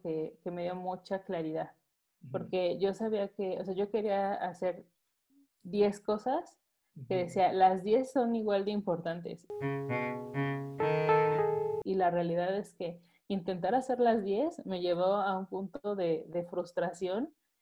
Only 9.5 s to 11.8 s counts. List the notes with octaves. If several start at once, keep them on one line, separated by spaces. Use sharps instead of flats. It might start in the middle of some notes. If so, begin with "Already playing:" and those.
Already playing: G#4
C#3
B2
C#3
D#3 A4
A4
G#4